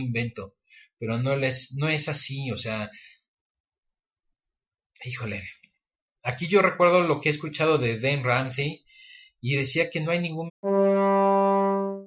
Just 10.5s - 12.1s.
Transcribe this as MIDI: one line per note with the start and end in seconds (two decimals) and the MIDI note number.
10.65 12.02 55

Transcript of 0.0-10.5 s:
invento, pero no, les, no es así, o sea, híjole, aquí yo recuerdo lo que he escuchado de Dan Ramsey y decía que no hay ningún